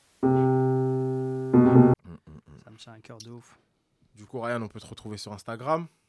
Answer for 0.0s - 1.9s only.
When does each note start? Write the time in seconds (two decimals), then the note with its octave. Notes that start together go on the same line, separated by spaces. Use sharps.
0.23 C3
1.54 B2
1.65 C3
1.75 B2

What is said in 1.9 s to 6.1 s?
Mm, mm, mm. Ça me tient à cœur de ouf. Du coup, Ryan, on peut te retrouver sur Instagram,